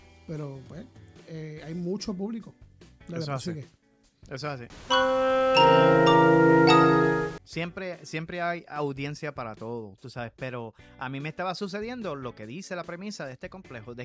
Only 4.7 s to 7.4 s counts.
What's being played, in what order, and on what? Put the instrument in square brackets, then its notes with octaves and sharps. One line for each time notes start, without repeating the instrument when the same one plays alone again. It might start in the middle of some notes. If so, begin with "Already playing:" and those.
[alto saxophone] C4 [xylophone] B5 C#6 F#6
[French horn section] C#3 E3 [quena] A#4 [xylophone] A#5 E7
[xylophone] A#5 D6
[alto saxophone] G#4 [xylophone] F#5 A5 D#6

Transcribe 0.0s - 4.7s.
pero pues eh, hay mucho público. eso es así. Eso es así.